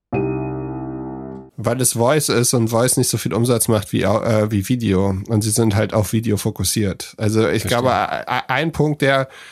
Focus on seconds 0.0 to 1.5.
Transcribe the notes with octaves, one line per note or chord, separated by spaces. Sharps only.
C2 C3 D#4 G4 D#7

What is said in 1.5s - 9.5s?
Weil es Voice ist und Voice nicht so viel Umsatz macht wie, äh, wie Video. Und sie sind halt auf Video fokussiert. Also ich Verstehe. glaube, ein Punkt, der